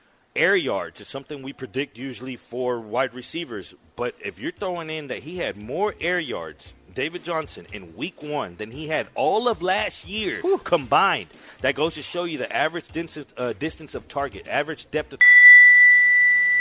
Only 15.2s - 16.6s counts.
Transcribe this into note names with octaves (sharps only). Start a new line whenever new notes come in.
B6